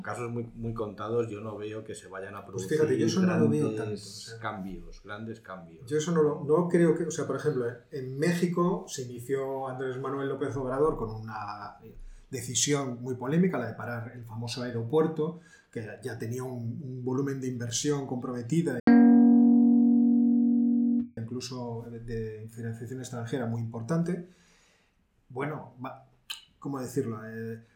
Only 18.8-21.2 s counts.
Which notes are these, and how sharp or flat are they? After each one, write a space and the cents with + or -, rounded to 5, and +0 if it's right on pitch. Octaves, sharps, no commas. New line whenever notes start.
A#3 +35 C#4 +35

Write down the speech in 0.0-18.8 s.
casos muy, muy contados, yo no veo que se vayan a pues producir grandes cambios, grandes cambios. Yo eso no, lo, no creo que, o sea, por ejemplo, en México se inició Andrés Manuel López Obrador con una decisión muy polémica, la de parar el famoso aeropuerto, que ya tenía un, volumen de inversión comprometida,